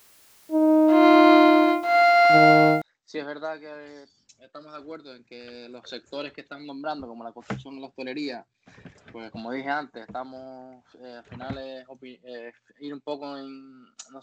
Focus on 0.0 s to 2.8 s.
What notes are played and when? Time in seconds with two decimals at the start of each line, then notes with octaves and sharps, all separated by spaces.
0.52 D#4
0.92 F4
1.87 F5
2.31 D#3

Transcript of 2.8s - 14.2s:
Sí es verdad que estamos de acuerdo en que los sectores que están nombrando, como la construcción y la hostelería, pues como dije antes, estamos eh, al final es eh, ir un poco en, no